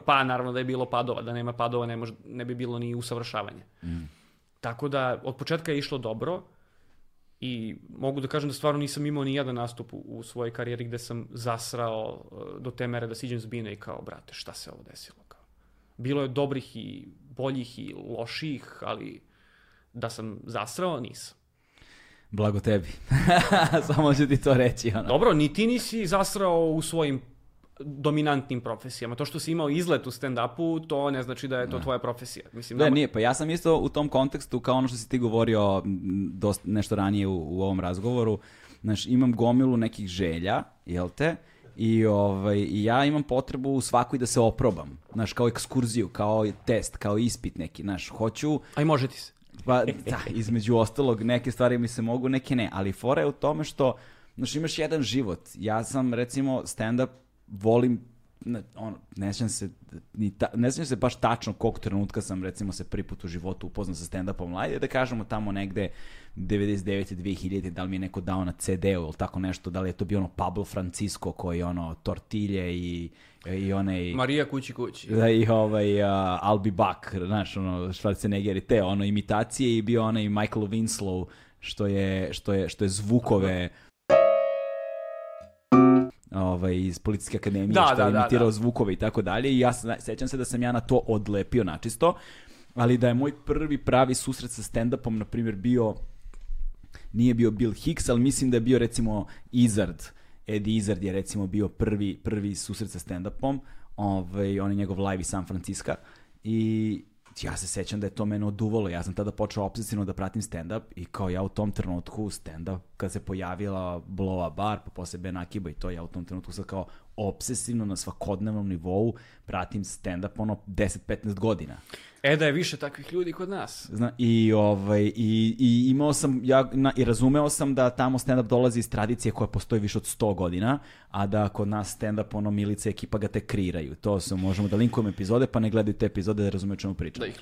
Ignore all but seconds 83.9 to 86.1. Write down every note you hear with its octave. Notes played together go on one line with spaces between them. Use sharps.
C#5 D#5 E5
C3 F#4 D6